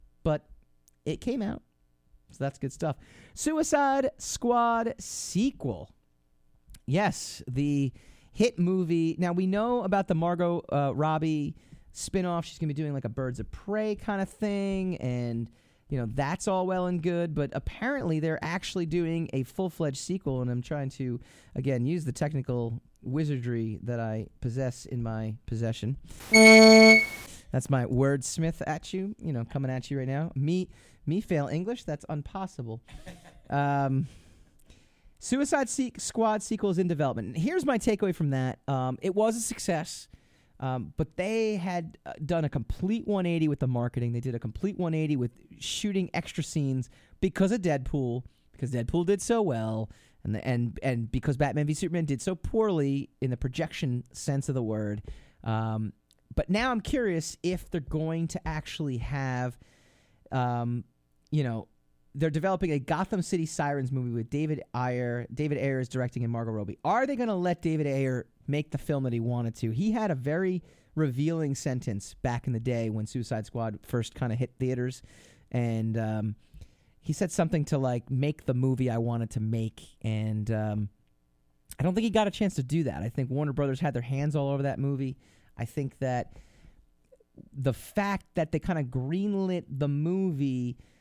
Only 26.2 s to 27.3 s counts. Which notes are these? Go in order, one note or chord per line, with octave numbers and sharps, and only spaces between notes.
A3 C#7